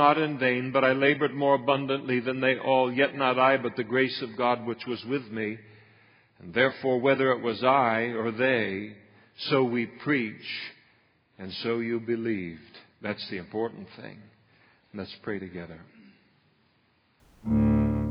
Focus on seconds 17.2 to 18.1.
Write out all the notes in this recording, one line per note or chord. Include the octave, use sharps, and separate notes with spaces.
D2 A2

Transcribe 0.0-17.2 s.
not in vain, but I labored more abundantly than they all, yet not I, but the grace of God which was with me. And therefore, whether it was I or they, so we preach, and so you believed. That's the important thing. Let's pray together.